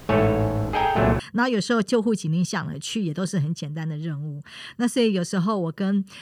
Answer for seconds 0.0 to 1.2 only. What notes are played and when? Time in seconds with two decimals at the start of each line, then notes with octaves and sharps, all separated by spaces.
0.09 A1 G#2 A3 A4 C#5 G#5
0.73 G#4 A4 D#5 G5 G#5 A#5
0.96 C2 A#2 F#3 A3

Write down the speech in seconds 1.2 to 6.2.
然后有时候救护警铃响了，去也都是很简单的任务。那所以有时候我跟